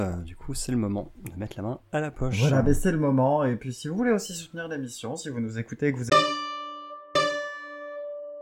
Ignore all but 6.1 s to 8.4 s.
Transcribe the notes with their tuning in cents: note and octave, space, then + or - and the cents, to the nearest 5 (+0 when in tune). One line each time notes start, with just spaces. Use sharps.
D5 +5
D5 -10